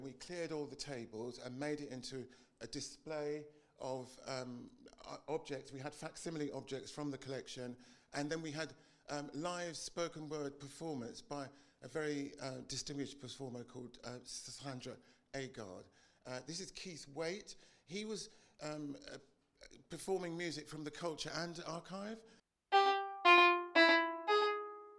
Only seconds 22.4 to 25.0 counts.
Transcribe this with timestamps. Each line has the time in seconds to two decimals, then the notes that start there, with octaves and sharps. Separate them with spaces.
22.73 G4
23.25 F4
23.76 E4
24.28 G#4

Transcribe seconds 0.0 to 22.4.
We cleared all the tables and made it into a display of um, objects. We had facsimile objects from the collection, and then we had um, live spoken word performance by a very uh, distinguished performer called uh, Sandra Agard. Uh, this is Keith Waithe. He was um, uh, performing music from the Culture and Archive.